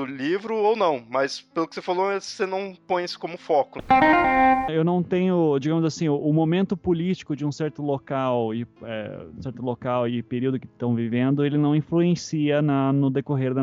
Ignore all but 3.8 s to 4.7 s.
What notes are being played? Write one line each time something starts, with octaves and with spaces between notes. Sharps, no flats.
C4
D#4
F4
C4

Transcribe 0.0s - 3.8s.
livro ou não. Mas pelo que você falou, você não põe isso como foco.